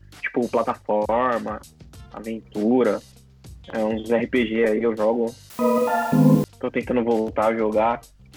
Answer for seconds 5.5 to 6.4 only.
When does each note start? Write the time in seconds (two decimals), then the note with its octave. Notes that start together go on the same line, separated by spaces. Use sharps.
5.59 A#3 B4 D#5
5.87 F5 A5
6.12 D#3 G#3 B3 C4